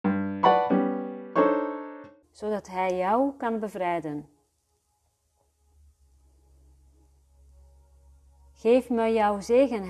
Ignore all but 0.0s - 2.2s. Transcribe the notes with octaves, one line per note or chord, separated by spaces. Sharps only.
G2
B4 D5 F#5 A5 B5 C#6
G3 B3 C#4
D4 D#4 A4 C5 C#5 C#6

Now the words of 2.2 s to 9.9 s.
zodat hij jou kan bevrijden. Geef me jouw zegen,